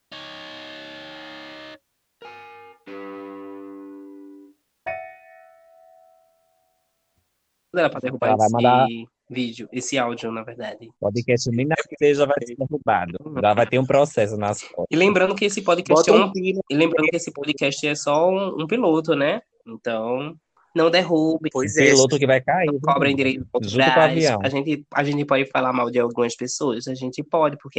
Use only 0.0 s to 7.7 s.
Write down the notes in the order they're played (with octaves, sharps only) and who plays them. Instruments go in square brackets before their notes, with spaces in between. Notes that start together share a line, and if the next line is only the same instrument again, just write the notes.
[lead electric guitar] D#4 C#5
[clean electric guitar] A#4 G#5
D4 G4 B4
[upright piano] E5 F#5 A6 A#6 C#7 D#7